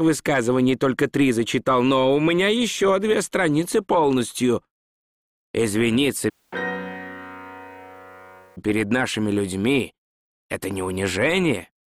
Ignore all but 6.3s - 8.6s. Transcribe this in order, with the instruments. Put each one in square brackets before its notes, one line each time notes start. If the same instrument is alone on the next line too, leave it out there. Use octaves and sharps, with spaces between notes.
[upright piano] F#2 B3 G6 A#6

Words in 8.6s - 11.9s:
перед нашими людьми— это не унижение,